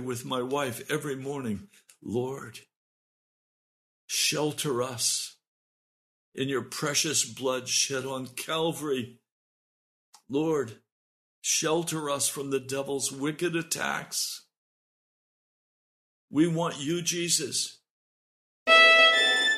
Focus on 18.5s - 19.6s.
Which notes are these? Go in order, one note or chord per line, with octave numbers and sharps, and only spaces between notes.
E5
A6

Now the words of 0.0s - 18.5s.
with my wife every morning, Lord, shelter us in your precious blood shed on Calvary. Lord, shelter us from the devil's wicked attacks. We want you, Jesus.